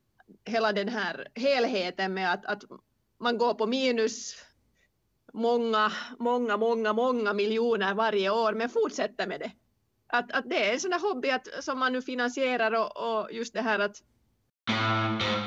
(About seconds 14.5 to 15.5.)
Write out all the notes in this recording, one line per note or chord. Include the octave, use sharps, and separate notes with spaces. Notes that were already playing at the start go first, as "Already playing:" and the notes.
A2
G#2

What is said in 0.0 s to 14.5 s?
hela den här helheten med att, att man går på minus många, många, många, många miljoner varje år, men fortsätter med det. Att, att det är en sån där hobby att, som man nu finansierar och, och just det här att,